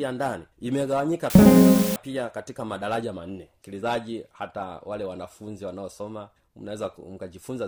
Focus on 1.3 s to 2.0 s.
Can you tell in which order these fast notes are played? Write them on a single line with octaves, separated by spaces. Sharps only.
F#3 G#3 C#4 C4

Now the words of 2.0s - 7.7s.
pia katika madaraja manne. Kilizaji hata wale wanafunzi wanaosoma mnaweza mkajifunza